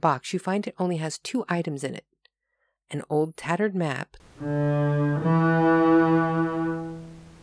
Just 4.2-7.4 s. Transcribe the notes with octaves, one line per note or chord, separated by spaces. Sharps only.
D3
E3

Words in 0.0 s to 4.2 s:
box, you find it only has two items in it an old tattered map